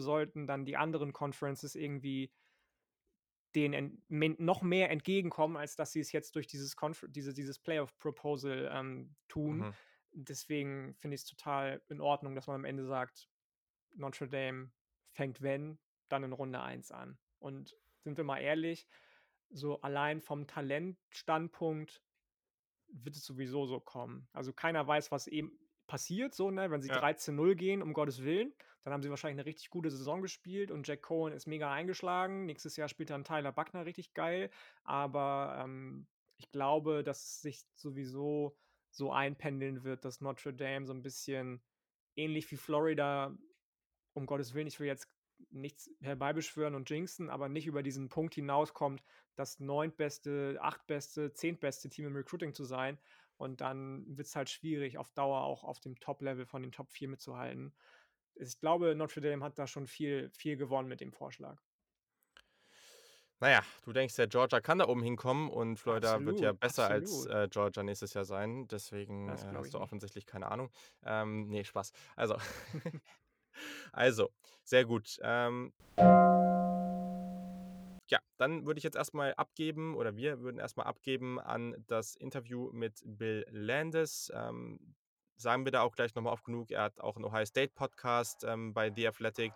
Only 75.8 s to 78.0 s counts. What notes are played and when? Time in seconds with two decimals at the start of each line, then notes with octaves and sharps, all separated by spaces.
75.98 F#3 C5 D#5 F5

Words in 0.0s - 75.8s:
sollten dann die anderen Conferences irgendwie denen noch mehr entgegenkommen, als dass sie's jetzt durch dieses diese dieses Playoff-Proposal, ähm, tun. Mhm. Deswegen finde ich's total in Ordnung, dass man am Ende sagt: „Notre Dame fängt, wenn, dann in Runde 1 an.“ Und sind wir mal ehrlich, so allein vom Talentstandpunkt wird es sowieso so kommen. Also, keiner weiß, was eben passiert so, ne? Wenn sie Ja. 3 zu 0 gehen, um Gottes Willen, dann haben sie wahrscheinlich 'ne richtig gute Saison gespielt und Jack Cohen ist mega eingeschlagen. Nächstes Jahr spielt dann Tyler Buchner richtig geil. Aber, ähm, ich glaube, dass es sich sowieso so einpendeln wird, dass Notre Dame so 'n bisschen ähnlich wie Florida um Gottes Willen, ich will jetzt nichts herbeibeschwören und jinxen, aber nicht über diesen Punkt hinauskommt, das neuntbeste, achtbeste, zehntbeste Team im Recruiting zu sein. Und dann wird's halt schwierig, auf Dauer auch auf dem Top-Level von den Top 4 mitzuhalten. Ich glaube, Notre Dame hat da schon viel viel gewonnen mit dem Vorschlag. Na ja, du denkst ja, Georgia kann da oben hinkommen und Florida wird ja Absolut, besser als, absolut. äh, Georgia nächstes Jahr sein. Deswegen, äh, hast du nicht. offensichtlich keine Ahnung. Ähm, ne, Spaß. Also also, sehr gut. Ähm,